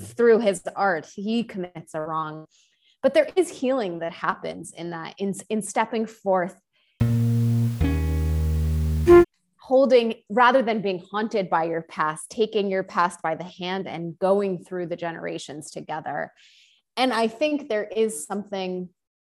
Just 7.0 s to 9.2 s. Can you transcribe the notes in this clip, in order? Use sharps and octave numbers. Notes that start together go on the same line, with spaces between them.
A#2
D#2 C#4
G1 E2 G2 F4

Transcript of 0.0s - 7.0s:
through his art. He commits a wrong. But there is healing that happens in that in, in stepping forth